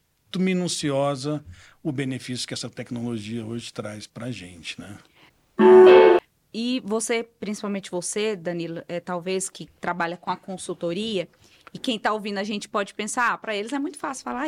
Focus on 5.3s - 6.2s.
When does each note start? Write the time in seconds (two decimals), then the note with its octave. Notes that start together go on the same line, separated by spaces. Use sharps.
5.59 A3 E4 F#4
5.87 A4 C5 D#5
6.05 F4